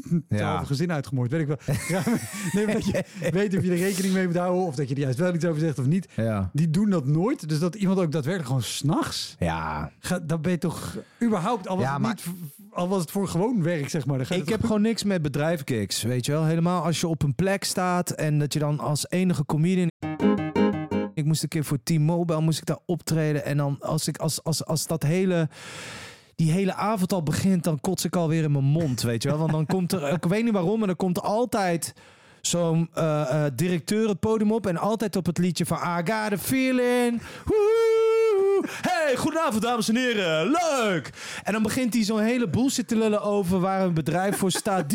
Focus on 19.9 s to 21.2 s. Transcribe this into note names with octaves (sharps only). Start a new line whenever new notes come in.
D#3
G#3 C4 D#4 A#4
D#3
G#3 C4 D#4 A#4
D#3
G#3 C4 D#4 A#4